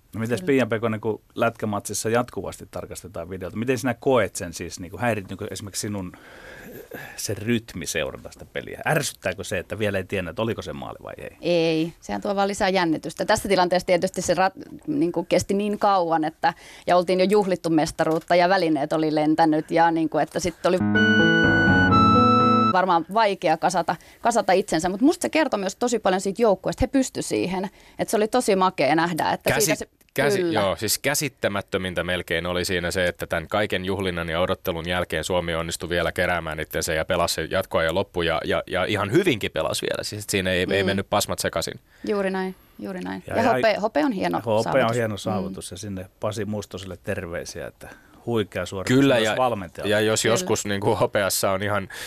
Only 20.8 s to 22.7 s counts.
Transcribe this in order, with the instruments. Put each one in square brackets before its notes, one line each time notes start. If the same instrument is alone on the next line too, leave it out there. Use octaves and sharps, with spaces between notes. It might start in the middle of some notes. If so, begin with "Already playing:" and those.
Already playing: [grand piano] G#2
[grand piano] A3 [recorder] F#6
[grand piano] E3
G#1
F#2
[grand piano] A2 [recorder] E6
[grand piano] B3
A2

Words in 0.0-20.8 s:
No miten Pia Pekonen, kun lätkämatsissa jatkuvasti tarkastetaan videota, miten sinä koet sen siis, niin kuin häirit niin kuin esimerkiksi sinun se rytmi seurata sitä peliä? Ärsyttääkö se, että vielä ei tiedä, että oliko se maali vai ei? Ei, sehän tuo vaan lisää jännitystä. Tässä tilanteessa tietysti se rat, niin kuin kesti niin kauan, että ja oltiin jo juhlittu mestaruutta ja välineet oli lentänyt ja niin kuin, että sitten oli